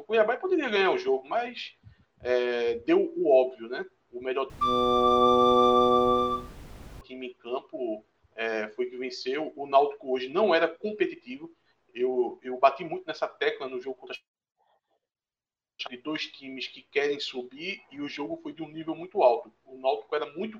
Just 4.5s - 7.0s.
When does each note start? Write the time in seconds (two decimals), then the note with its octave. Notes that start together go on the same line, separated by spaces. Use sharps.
4.61 B2 D6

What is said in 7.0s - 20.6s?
time em campo é, foi que venceu. O Náutico hoje não era competitivo. Eu, eu bati muito nessa tecla no jogo contra de dois times que querem subir e o jogo foi de um nível muito alto. O Náutico era muito